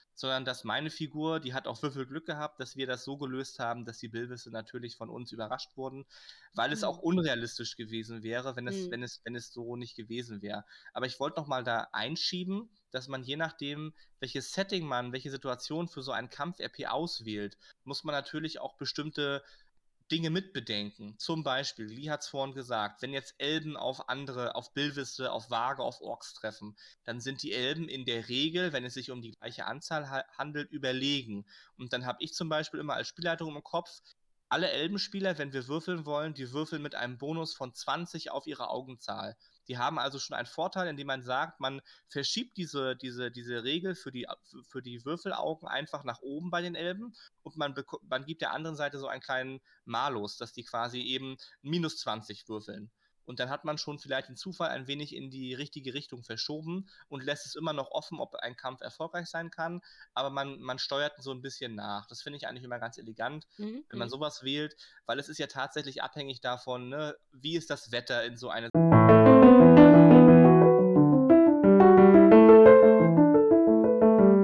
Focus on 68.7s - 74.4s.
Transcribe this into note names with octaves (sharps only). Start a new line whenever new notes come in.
E3
A2
A3
C4
B3
E3
D4
E3
B3
E3
F#4
B4
F#3
D3
C4
E4
D4
G3
F#4
G3
E4
A3
A4
C5
A3
E3
D4
A4
E4
A3
B4
A3
G3